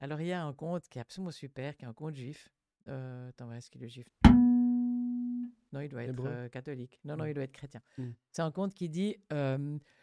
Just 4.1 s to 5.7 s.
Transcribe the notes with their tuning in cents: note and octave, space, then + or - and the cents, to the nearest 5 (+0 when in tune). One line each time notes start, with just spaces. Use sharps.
B3 -20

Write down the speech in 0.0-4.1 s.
Alors, il y a un conte qui est absolument super, qui est un conte juif. Euh, attends, est-ce qu'il est juif?